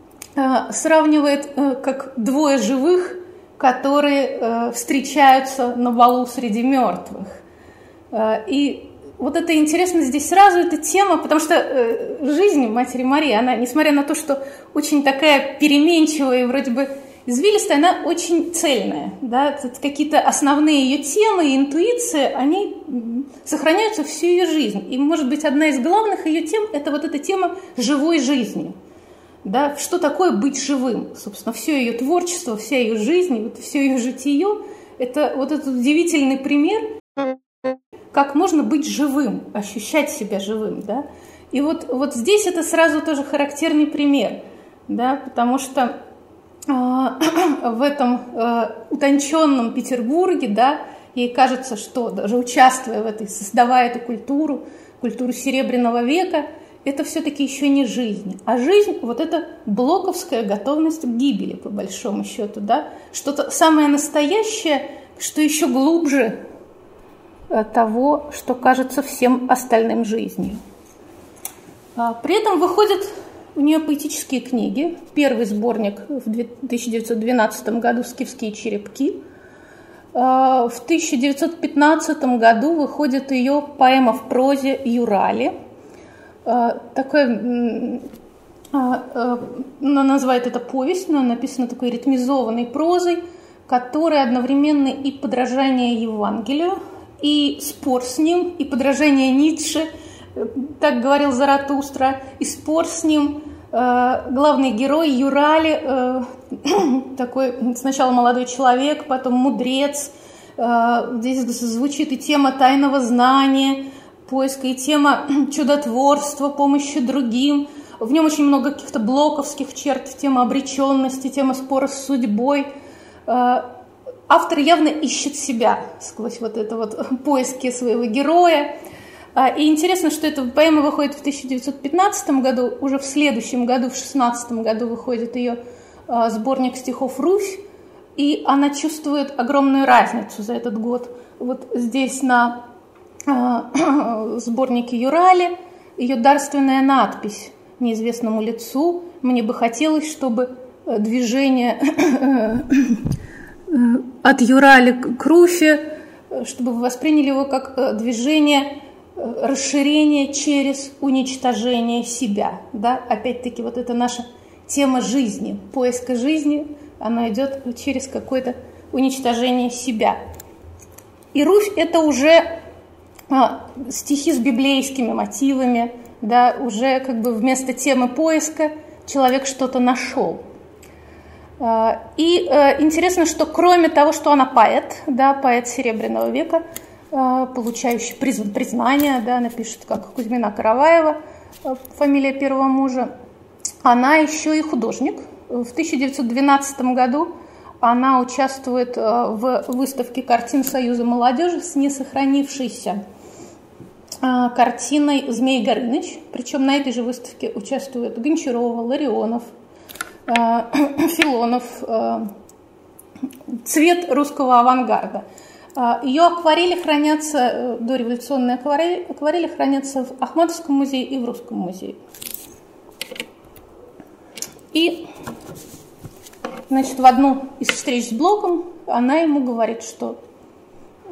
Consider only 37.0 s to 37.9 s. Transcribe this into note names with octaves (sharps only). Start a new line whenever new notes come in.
C#4
C4
C4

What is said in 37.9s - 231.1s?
как можно быть живым, ощущать себя живым. Да? И вот, вот здесь это сразу тоже характерный пример, да? потому что а, в этом э, утонченном Петербурге, да, ей кажется, что даже участвуя в этой, создавая эту культуру, культуру Серебряного века, это все-таки еще не жизнь. А жизнь– вот это блоковская готовность к гибели, по большому счету, да, что-то самое настоящее, что еще глубже э, того, что кажется всем остальным жизнью. А при этом выходит у нее поэтические книги. Первый сборник в 1912 году «Скифские черепки». А, в 1915 году выходит ее поэма в прозе «Юрали». А, такое, а, она называет это повесть, но написана такой ритмизованной прозой, которая одновременно и подражание Евангелию, и спор с ним, и подражание Ницше– так говорил Заратустра, и спор с ним. Э, главный герой Юрали, э, такой сначала молодой человек, потом мудрец. Э, здесь звучит и тема тайного знания, поиска, и тема чудотворства, помощи другим. В нем очень много каких-то блоковских черт, тема обреченности, тема спора с судьбой. Автор явно ищет себя сквозь вот это вот поиски своего героя. А, и интересно, что эта поэма выходит в 1915 году, уже в следующем году, в 16 году выходит ее а, сборник стихов «Русь», и она чувствует огромную разницу за этот год. Вот здесь на а, сборнике Юрали ее дарственная надпись неизвестному лицу. Мне бы хотелось, чтобы э, движение от Юрали к Руфе, э, чтобы вы восприняли его как э, движение расширение через уничтожение себя. Да? Опять-таки, вот это наша тема жизни, поиска жизни, она идет через какое-то уничтожение себя. И Руфь– это уже а, стихи с библейскими мотивами, да, уже как бы вместо темы поиска человек что-то нашел. А, и а, интересно, что кроме того, что она поэт, да, поэт Серебряного века– Э, получающий признание, да, она пишет, как Кузьмина Караваева, э, фамилия первого мужа. Она еще и художник. В 1912 году она участвует э, в выставке картин Союза молодежи с несохранившейся картиной «Змей Горыныч». Причем на этой же выставке участвуют Гончарова, Ларионов, Филонов, цвет русского авангарда– а, Ее акварели хранятся, э, дореволюционные акварели, акварели хранятся в Ахматовском музее и в Русском музее. И, значит, в одну из встреч с Блоком она ему говорит, что